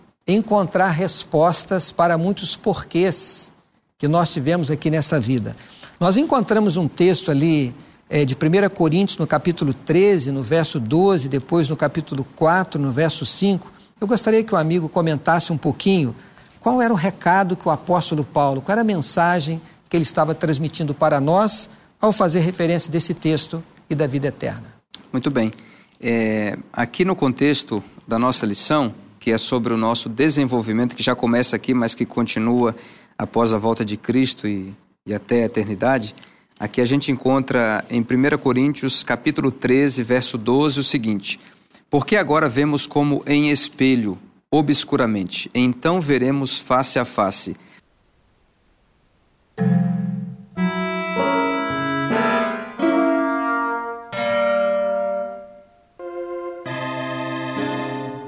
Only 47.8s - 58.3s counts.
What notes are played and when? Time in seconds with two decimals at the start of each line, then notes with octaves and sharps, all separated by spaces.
49.58 C3 F3 G3 A4
50.57 F#3 E4
51.16 G#3 C#4 G#4 A#4 C#5
51.70 C#3
52.10 G3 G#3 A#3 B3 G#4 A4 E5
52.79 A#3 C#4 E4
54.13 G3 A#3
55.99 F4 C5
56.66 C3 E4 D#5 A5 C6
57.56 D4 G#4 F5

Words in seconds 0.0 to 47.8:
encontrar respostas para muitos porquês que nós tivemos aqui nessa vida. Nós encontramos um texto ali é, de 1 Coríntios, no capítulo 13, no verso 12, depois no capítulo 4, no verso 5. Eu gostaria que o amigo comentasse um pouquinho qual era o recado que o apóstolo Paulo, qual era a mensagem que ele estava transmitindo para nós ao fazer referência desse texto e da vida eterna? Muito bem. É, aqui no contexto da nossa lição, que é sobre o nosso desenvolvimento, que já começa aqui, mas que continua após a volta de Cristo e, e até a eternidade, aqui a gente encontra em 1 Coríntios capítulo 13, verso 12, o seguinte: Porque agora vemos como em espelho obscuramente, então veremos face a face.